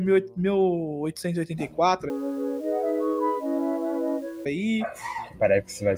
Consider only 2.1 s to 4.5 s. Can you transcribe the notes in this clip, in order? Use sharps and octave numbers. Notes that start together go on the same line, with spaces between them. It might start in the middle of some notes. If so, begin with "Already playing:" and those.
Already playing: C#4 G#4 B4
C#5
C#5
D#4 G#4 B4 D#5
F#5
E5
C#6
B5
C#4 E4 B4 D#5
E5
E5
D#5
E4 B4 C#5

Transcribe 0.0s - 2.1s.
18- 1884